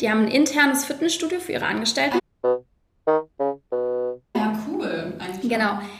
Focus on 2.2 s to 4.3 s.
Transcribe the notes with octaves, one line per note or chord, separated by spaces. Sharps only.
B2
D#3
C#3
B2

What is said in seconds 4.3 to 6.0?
Ah ja, cool. Eigentlich genau.